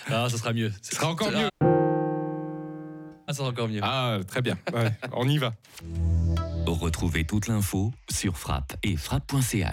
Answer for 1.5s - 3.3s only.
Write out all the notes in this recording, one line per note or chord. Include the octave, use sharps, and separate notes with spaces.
D#3 F3